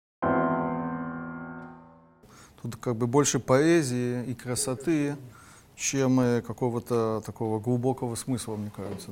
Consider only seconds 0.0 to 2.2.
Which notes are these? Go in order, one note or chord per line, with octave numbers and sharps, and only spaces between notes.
G#1 E2 B3 C4 E4 C6